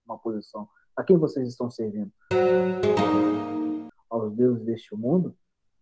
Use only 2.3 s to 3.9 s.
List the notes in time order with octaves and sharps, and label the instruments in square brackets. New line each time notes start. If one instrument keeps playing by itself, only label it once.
[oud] F#3
G#3
A#3 D#4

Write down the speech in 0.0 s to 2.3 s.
uma posição. A quem vocês estão servindo?